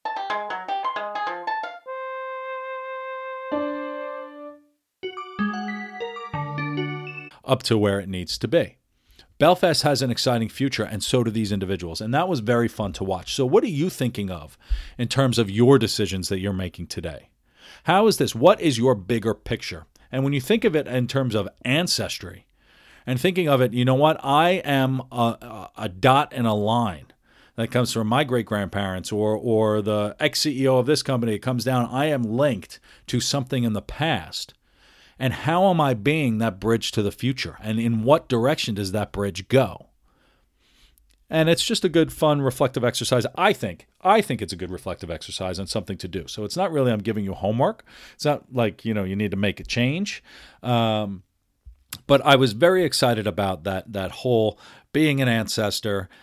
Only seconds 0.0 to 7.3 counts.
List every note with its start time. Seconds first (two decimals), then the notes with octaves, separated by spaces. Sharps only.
0.05 A5
0.16 G4
0.30 G#3
0.50 F#3
0.68 G4
0.84 C6
0.96 G#3
1.15 G#4
1.27 F3
1.47 A5
1.63 F5
1.87 C5
3.52 D4
5.03 F#4
5.17 D6
5.39 G#3
5.54 F#5
5.68 B6
6.00 A#4
6.16 D6
6.34 D3
6.58 D4
6.77 F#4
7.07 E7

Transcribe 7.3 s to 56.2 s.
up to where it needs to be. Belfast has an exciting future, and so do these individuals. And that was very fun to watch. So, what are you thinking of in terms of your decisions that you're making today? How is this? What is your bigger picture? And when you think of it in terms of ancestry, and thinking of it, you know what? I am a, a dot in a line that comes from my great grandparents or or the ex CEO of this company. It comes down. I am linked to something in the past and how am I being that bridge to the future? And in what direction does that bridge go? And it's just a good, fun, reflective exercise. I think. I think it's a good reflective exercise and something to do. So it's not really I'm giving you homework. It's not like you know you need to make a change. Um, but I was very excited about that that whole being an ancestor